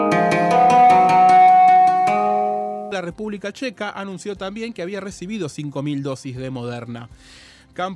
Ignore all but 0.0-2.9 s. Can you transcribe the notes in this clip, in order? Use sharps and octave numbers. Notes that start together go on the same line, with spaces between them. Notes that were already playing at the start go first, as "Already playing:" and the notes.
Already playing: G#3 A#3 D#4
F3
F3
B3
B3
F#3
F#3
F#4
F#4
F#4
F#4
G#3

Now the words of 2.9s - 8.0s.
la República Checa anunció también que había recibido 5.000 dosis de Moderna. Khan